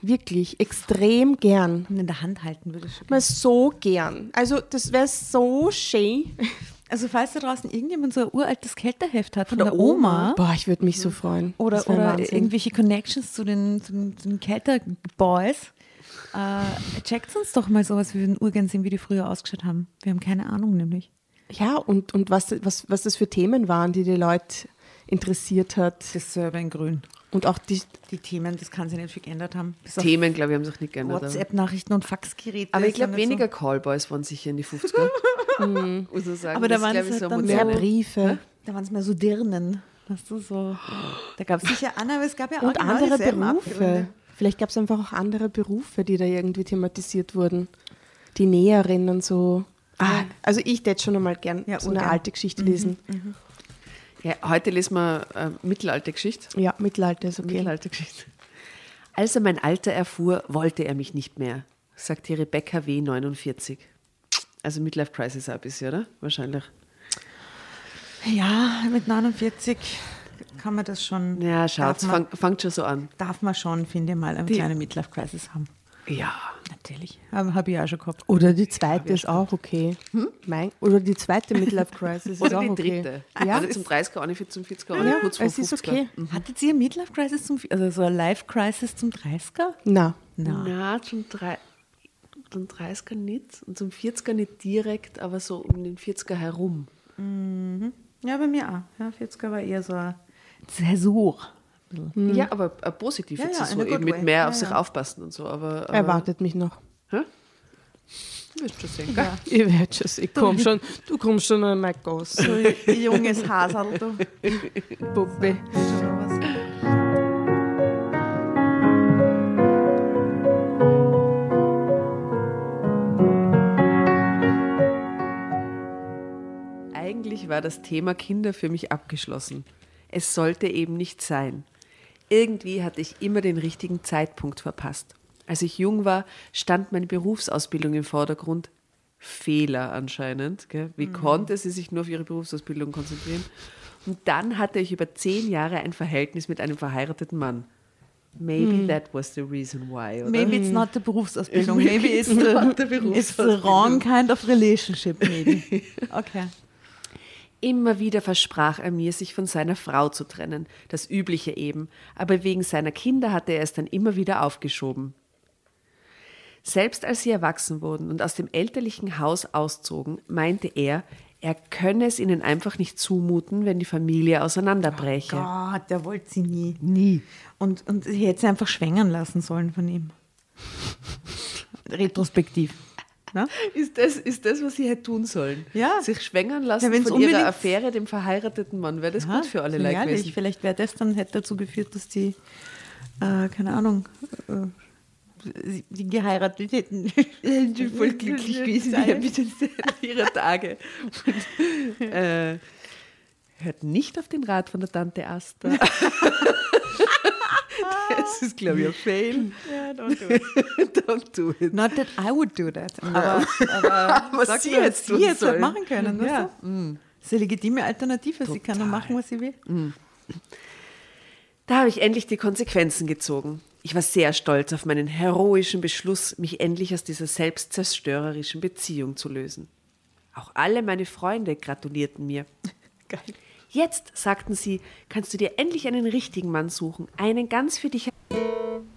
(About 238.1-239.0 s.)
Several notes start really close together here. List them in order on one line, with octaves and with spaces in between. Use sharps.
B4 A3 A#4